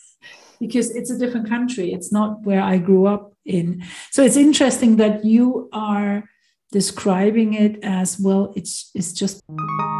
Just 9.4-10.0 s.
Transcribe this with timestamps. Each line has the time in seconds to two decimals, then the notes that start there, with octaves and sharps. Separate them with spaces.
9.49 D#3
9.59 G#3 D#6
9.69 C#6
9.79 G#3 A#5 D#6